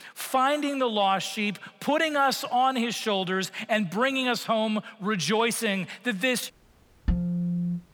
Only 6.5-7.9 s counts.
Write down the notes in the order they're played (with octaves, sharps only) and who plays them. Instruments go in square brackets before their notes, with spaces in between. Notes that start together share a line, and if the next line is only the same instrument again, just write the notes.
[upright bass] F3